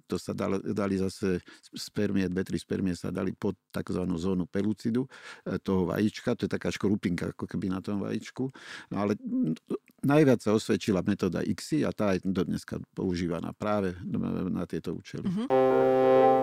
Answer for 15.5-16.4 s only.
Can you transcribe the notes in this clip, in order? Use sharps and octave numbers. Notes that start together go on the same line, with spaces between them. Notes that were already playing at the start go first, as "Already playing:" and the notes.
Already playing: C3
A#4
C5
A#4
A4
G4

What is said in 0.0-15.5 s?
To sa dali, dali zase spermie, dve, tri spermie sa dali pod tzv. zónu pelucidu e, toho vajíčka. To je taká škrupinka ako keby na tom vajíčku. No ale najviac sa osvedčila metóda XI a tá je do používaná práve na tieto účely. Uh-huh.